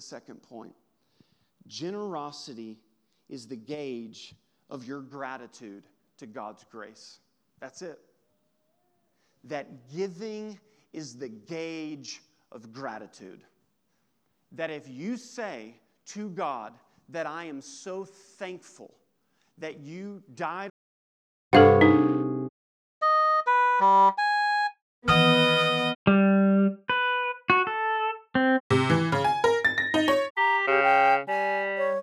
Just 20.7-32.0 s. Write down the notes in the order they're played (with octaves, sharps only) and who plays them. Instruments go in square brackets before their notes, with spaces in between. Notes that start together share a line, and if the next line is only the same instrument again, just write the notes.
[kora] G2 C3 C#5 [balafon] A4 F5 F#5
[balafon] D#4 [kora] G#4
[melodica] D#5
B4
G3
G#5
[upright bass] D#3 E3 [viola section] B3 [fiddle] D#5 [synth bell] F#5 D#6 F6
[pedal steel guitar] G3
B4
F#4
A4
C4
[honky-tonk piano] C3
E3
C#3
G#5
A#4
A6
A#6
D#4
C#5
[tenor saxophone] G4 [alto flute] A#5
[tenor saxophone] C#3 [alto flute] G4
[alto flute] G5
[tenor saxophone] G3 [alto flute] G#5
[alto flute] C#5